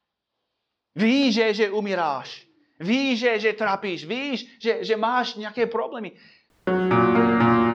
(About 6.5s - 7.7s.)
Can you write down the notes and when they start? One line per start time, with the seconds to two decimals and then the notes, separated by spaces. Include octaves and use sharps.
6.67 F#3
6.91 A#2
7.15 A#3
7.40 A#2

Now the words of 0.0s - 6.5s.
Ví, že, že umíráš. Ví, že, že trápíš. Víš, že, že máš nějaké problémy.